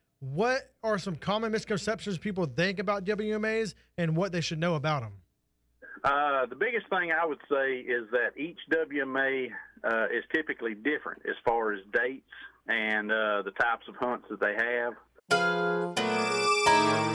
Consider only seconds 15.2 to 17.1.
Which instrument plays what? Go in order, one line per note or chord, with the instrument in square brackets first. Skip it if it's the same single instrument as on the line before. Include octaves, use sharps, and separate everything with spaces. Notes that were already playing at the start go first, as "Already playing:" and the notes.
[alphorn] F3 [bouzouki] G#4 B4 F5
[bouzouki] A#2 F#3 B3 [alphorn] A3 [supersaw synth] D6 D7 E7
[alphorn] G#4
[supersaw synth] A2 D#3 [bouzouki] C#4 D#4 E4 [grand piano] A#5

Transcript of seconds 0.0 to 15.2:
what are some common misconceptions people think about WMAs and what they should know about them. Uh, the biggest thing I would say is that each WMA uh, is typically different as far as dates and uh, the types of hunts that they have.